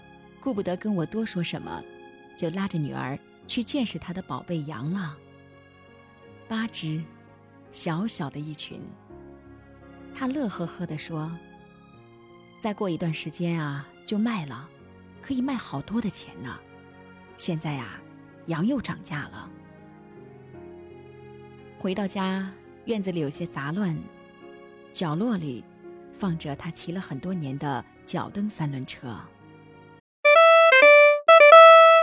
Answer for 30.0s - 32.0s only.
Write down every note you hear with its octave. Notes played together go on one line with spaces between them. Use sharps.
D5
E5
C5
D5
E5
D5
E5